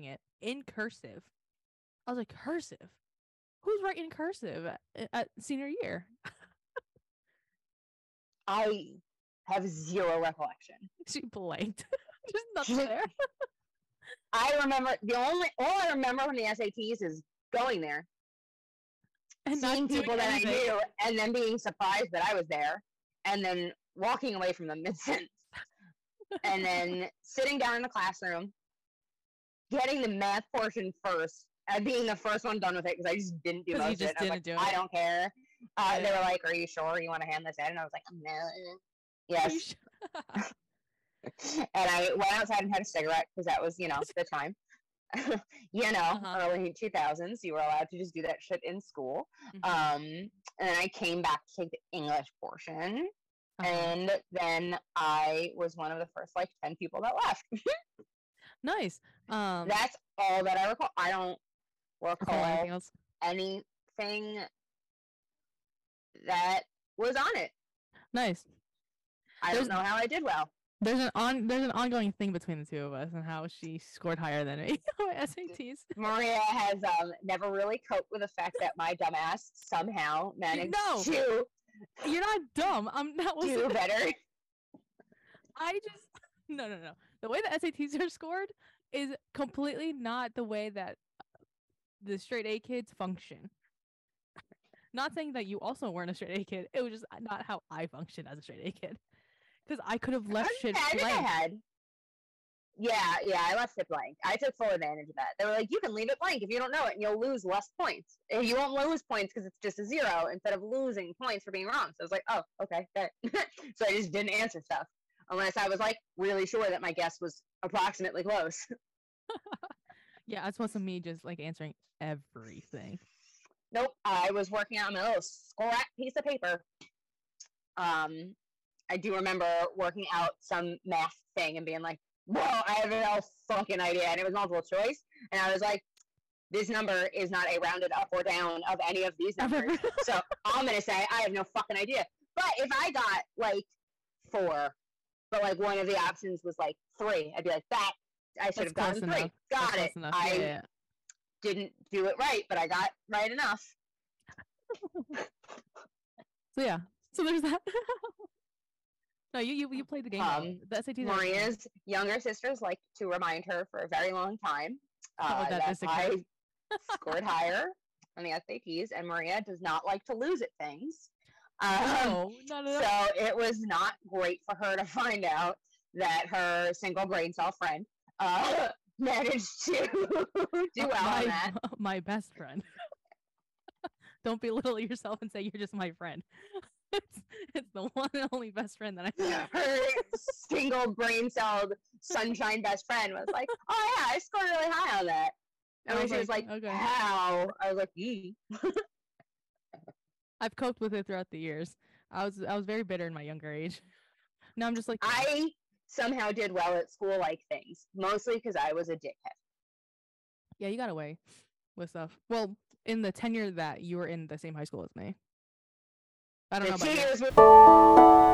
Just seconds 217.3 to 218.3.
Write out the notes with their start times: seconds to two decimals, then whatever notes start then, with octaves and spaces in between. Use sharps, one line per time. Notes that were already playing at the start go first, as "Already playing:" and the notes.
217.37 A3 D5
217.67 E4
217.97 E4 F#5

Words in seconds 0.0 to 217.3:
it in cursive. I was like, cursive? Who's writing cursive at, senior year? I have zero recollection. She blanked. Just nothing there. I remember the only all I remember from the SATs is going there, And seeing people that I knew, and then being surprised that I was there, and then walking away from them mid sentence, and then sitting down in the classroom, getting the math portion first, being the first one done with it because I just didn't do most of it. I was didn't do like, I it. don't care. Uh, They were like, "Are you sure you want to hand this in?" And I was like, "No." Yes. and I went outside and had a cigarette because that was, you know, the time. you know, Uh-huh. early 2000s, you were allowed to just do that shit in school. Mhm. Um, and then I came back to take the English portion, Uh-huh. and then I was one of the first like 10 people that left. nice. Um, That's all that I recall. I don't recall anything recall else? anything that was on it. Nice. I There's- don't know how I did well. There's an on there's an ongoing thing between the two of us and how she scored higher than me on SATs. Maria has um, never really coped with the fact that my dumbass somehow managed No. to You're not dumb. I'm not. do better. I just no no no. The way the SATs are scored is completely not the way that the straight A kids function. Not saying that you also weren't a straight A kid. It was just not how I functioned as a straight A kid. Because I could have left shit I think I blank. had. Yeah, yeah, I left it blank. I took full advantage of that. They were like, you can leave it blank if you don't know it, and you'll lose less points. You won't lose points because it's just a zero instead of losing points for being wrong. So I was like, oh, okay, so I just didn't answer stuff unless I was like really sure that my guess was approximately close. Yeah, as opposed to me just like answering everything. Nope, I was working on my little scrap piece of paper. Um, I do remember working out some math thing and being like, "Whoa, I have no fucking idea," and it was multiple choice, and I was like, this number is not a rounded up or down of any of these numbers. so I'm gonna say I have no fucking idea. But if I got like four, but like one of the options was like three, I'd be like, that I should have gotten three. enough. Got That's it. I Yeah, didn't do it right, but I got right enough. So yeah. So there's that. no, you you you played the game. Um, the are- Maria's younger sisters like to remind her for a very long time uh, Oh, that that, I scored higher on the SATs, and Maria does not like to lose at things. Um, No, not at all. so it was not great for her to find out that her single brain cell friend uh, managed to do well my, on that. my best friend. Don't belittle yourself and say you're just my friend. It's, it's the one and only best friend that I have. Her single brain celled sunshine best friend was like, "Oh yeah, I scored really high on that." And I when she was like, "Okay." "How?" I was like, "Yee." I've coped with it throughout the years. I was I was very bitter in my younger age. Now I'm just like I somehow did well at school like things, mostly because I was a dickhead. yeah, you got away with stuff. Well, in the tenure that you were in the same high school as me. I don't The know two you. years we